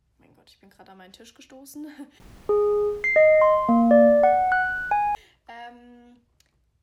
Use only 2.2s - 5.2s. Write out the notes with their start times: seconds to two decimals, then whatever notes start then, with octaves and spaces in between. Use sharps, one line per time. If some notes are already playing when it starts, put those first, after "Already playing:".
2.49 G#4
3.04 C7
3.16 D#5
3.42 C6
3.69 A#3
3.91 D5
4.23 F#5
4.52 F#6
4.91 G#5